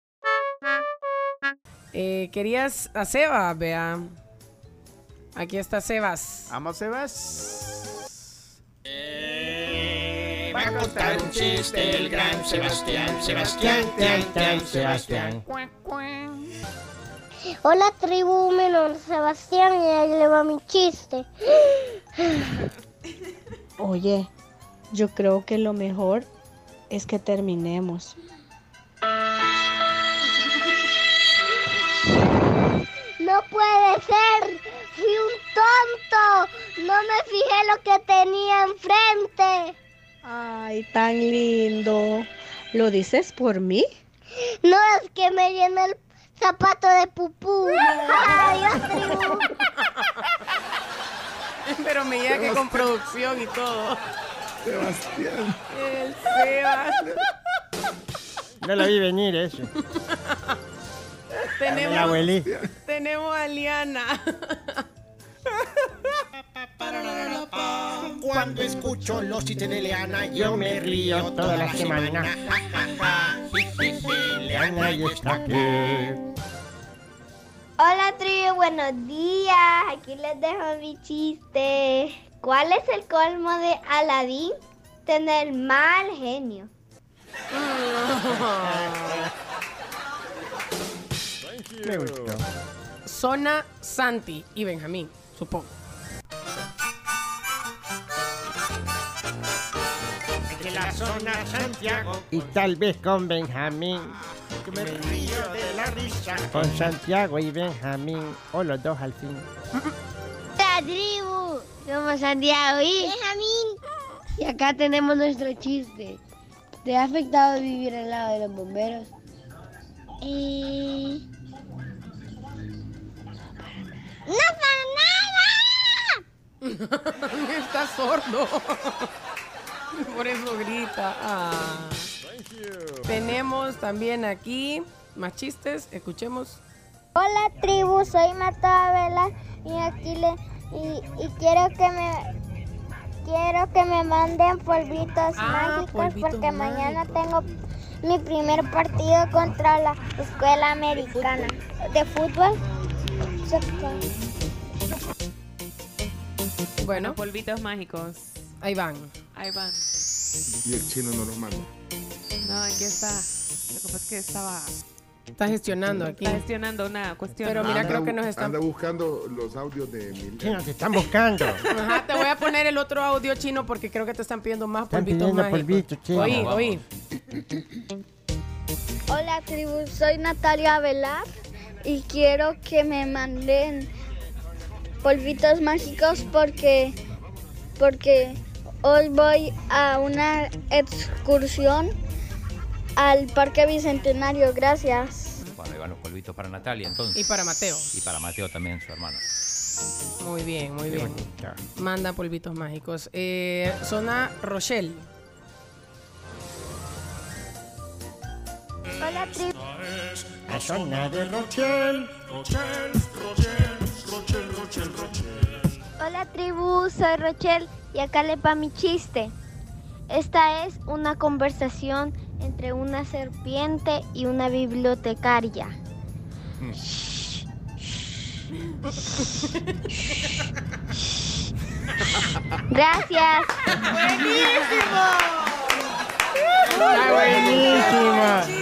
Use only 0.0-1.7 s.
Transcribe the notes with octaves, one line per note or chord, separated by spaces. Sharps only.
A4 C#5
C#4 D5
C#5
C#4